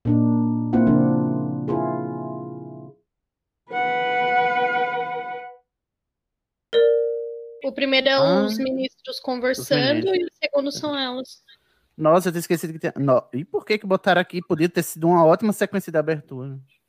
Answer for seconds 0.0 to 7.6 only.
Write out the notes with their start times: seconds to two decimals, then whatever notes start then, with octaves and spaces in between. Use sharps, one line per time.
0.05 A#2 D4 D#4
0.73 A#3 C4 E4 F4 F#5
0.87 C#3 F3 D4
1.68 E4 F4 G#4
3.72 B4 F#5
6.73 A#4 D5